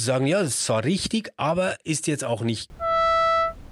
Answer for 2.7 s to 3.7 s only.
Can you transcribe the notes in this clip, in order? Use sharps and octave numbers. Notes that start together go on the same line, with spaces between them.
E5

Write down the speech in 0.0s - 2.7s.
sagen, ja, das ist zwar richtig, aber ist jetzt auch nicht